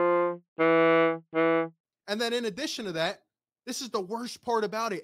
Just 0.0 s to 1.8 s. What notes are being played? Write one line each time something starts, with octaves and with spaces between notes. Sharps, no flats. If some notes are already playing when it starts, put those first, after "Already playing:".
Already playing: F3
E3
E3